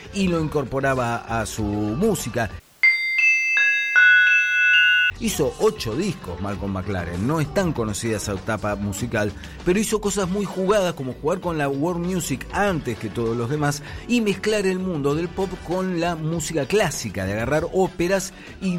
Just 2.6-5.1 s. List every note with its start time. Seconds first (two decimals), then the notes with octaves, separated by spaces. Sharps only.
2.83 C7
3.18 E7
3.57 G#6
3.96 F#6
4.27 E7
4.73 F7